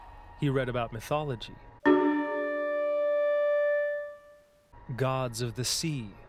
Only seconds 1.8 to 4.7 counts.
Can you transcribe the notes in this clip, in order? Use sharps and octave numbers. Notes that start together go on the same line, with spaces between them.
D4 F#4 G#4 D5